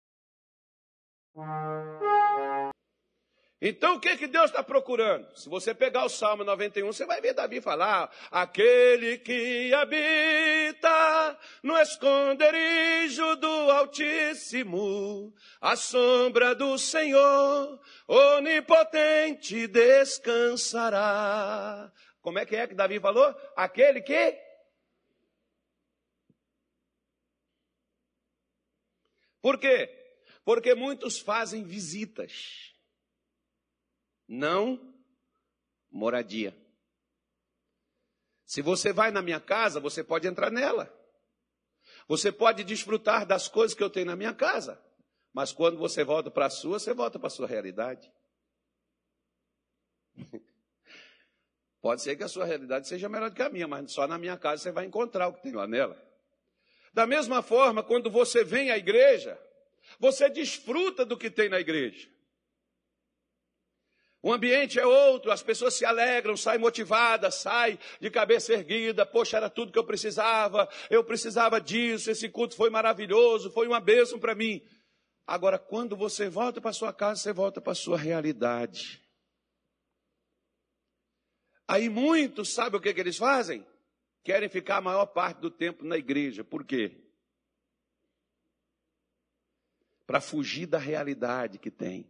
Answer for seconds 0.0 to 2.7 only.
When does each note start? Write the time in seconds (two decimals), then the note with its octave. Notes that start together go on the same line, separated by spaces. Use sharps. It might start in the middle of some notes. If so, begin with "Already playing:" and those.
1.37 D#3
2.00 G#4
2.34 C#3